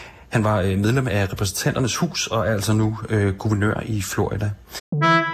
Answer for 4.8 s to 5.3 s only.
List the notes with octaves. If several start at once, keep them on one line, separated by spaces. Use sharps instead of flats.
D3
E3 E4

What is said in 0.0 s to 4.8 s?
Han var øh, medlem af repræsentanternes hus og er altså nu øh, guvernør i Florida.